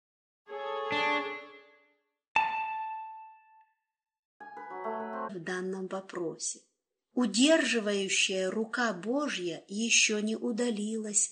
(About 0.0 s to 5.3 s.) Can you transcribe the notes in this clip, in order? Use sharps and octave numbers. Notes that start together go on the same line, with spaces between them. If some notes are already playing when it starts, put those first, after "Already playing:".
G#4 A4 C#5
D4
A5
G#5
B4
F#3
A3
B4
C4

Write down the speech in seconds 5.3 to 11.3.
в данном вопросе. Удерживающая рука Божья еще не удалилась